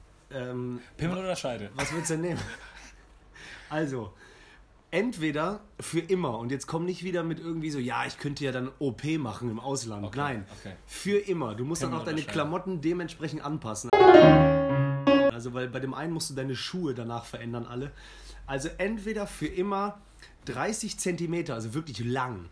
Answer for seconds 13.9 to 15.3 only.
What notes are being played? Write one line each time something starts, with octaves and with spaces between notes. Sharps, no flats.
G#4
F#4
F4
D#4
D#2 C#4
C#3
C#4